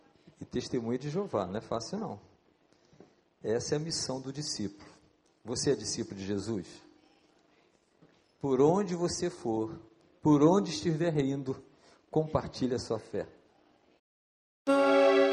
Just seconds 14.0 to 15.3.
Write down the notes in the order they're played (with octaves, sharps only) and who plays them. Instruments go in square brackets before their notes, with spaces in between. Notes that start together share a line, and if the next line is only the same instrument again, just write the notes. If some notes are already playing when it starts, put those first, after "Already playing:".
[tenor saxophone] C#4 [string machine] G4 C#5 E5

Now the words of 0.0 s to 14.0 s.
e testemunha de Jeová. Não é fácil, não. Essa é a missão do discípulo. Você é discípulo de Jesus? Por onde você for, por onde estiver indo, compartilhe a sua fé.